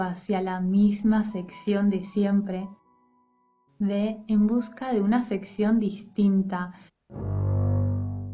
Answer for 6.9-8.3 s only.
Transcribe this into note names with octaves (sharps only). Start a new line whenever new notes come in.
G1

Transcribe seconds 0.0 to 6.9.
hacia la misma sección de siempre, ve en busca de una sección distinta